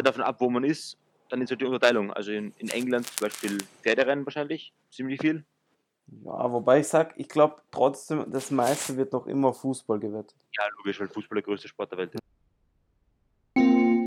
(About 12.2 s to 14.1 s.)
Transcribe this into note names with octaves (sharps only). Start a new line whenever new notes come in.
A#3 C4 F4 C#7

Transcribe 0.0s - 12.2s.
ja davon ab, wo man ist, dann ist halt die Unterteilung. Also in, in England zum Beispiel Pferderennen wahrscheinlich, ziemlich viel. Ja, wobei ich sag, ich glaube trotzdem, das meiste wird noch immer Fußball gewettet. Ja, logisch, weil Fußball der größte Sport der Welt ist.